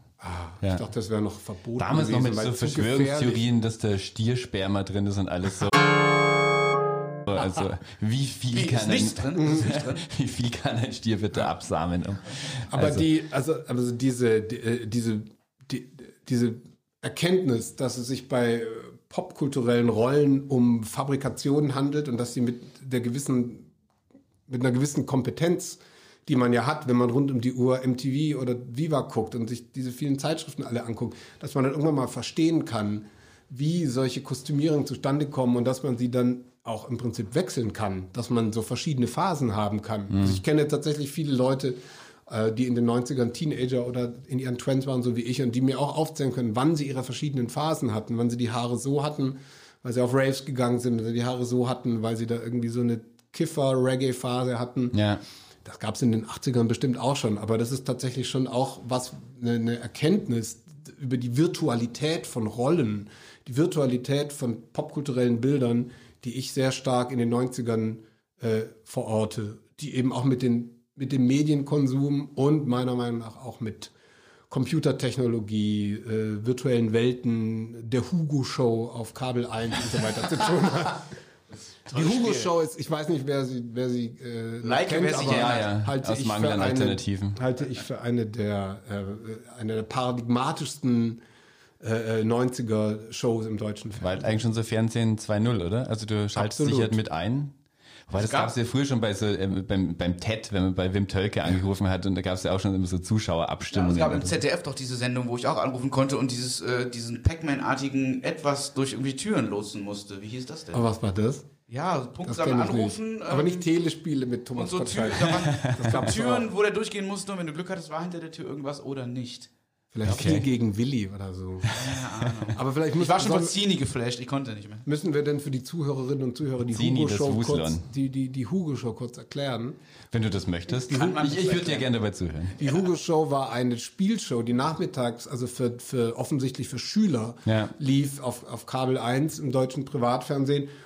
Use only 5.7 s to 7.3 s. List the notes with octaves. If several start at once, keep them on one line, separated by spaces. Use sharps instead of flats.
D3 F3 F4 G#4 C#6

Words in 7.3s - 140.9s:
Also wie viel Wie, kann ein, drin? Ist nicht drin? wie viel kann ein Stier bitte absamen? Um, Aber also, die, also, also diese, die, äh, diese, die, diese Erkenntnis, dass es sich bei äh, popkulturellen Rollen um Fabrikationen handelt und dass sie mit der gewissen, mit einer gewissen Kompetenz, die man ja hat, wenn man rund um die Uhr MTV oder Viva guckt und sich diese vielen Zeitschriften alle anguckt, dass man dann irgendwann mal verstehen kann, wie solche Kostümierungen zustande kommen und dass man sie dann auch im Prinzip wechseln kann, dass man so verschiedene Phasen haben kann. Also ich kenne tatsächlich viele Leute, äh, die in den 90ern Teenager oder in ihren Trends waren, so wie ich, und die mir auch aufzählen können, wann sie ihre verschiedenen Phasen hatten, wann sie die Haare so hatten, weil sie auf Raves gegangen sind, sie die Haare so hatten, weil sie da irgendwie so eine Kiffer-Reggae-Phase hatten. Ja. Das gab es in den 80ern bestimmt auch schon, aber das ist tatsächlich schon auch was, eine, eine Erkenntnis über die Virtualität von Rollen, die Virtualität von popkulturellen Bildern, die ich sehr stark in den 90ern äh, verorte, die eben auch mit, den, mit dem Medienkonsum und meiner Meinung nach auch mit Computertechnologie, äh, virtuellen Welten, der Hugo-Show auf Kabel 1 und so weiter zu tun hat. Die Hugo-Show ist, ich weiß nicht, wer sie, wer sie äh, Like, wer sich aber erinnert. Ja, halte aus ich Mangel für an eine, Alternativen. halte ich für eine der, äh, eine der paradigmatischsten äh, äh, 90er Shows im deutschen Fernsehen. Weil eigentlich schon so Fernsehen 2.0, oder? Also du schaltest dich Absolut. halt mit ein. Weil das gab- es ja früher schon bei so, ähm, beim, beim TED, wenn man bei Wim Tölke angerufen hat und da gab es ja auch schon immer so Ja, Zuschauerabstimmungen. es gab im ZDF doch diese Sendung, wo ich auch anrufen konnte und dieses, äh, diesen Pac-Man-artigen etwas durch irgendwie Türen lotsen musste. Wie hieß das denn? Aber was war das? Ja, kenn ich Anrufen. nicht. Aber ähm, nicht Telespiele mit und Thomas so Türen, Gottschalk. da Das waren Türen, wo der durchgehen musste und wenn du Glück hattest, war hinter der Tür irgendwas oder nicht. Vielleicht Okay. viel gegen Willi oder so. Aber vielleicht Ich war schon von Zini geflasht, ich konnte nicht mehr. müssen wir denn für die Zuhörerinnen und Zuhörer die Zini, Hugo Show kurz, die, die, die Hugo Show kurz erklären? Wenn du das möchtest. Kann man ich das ich würde dir gerne dabei zuhören. Die Hugo Show war eine Spielshow, die nachmittags, also für, für offensichtlich für Schüler, Ja. lief auf, auf Kabel 1 im deutschen Privatfernsehen.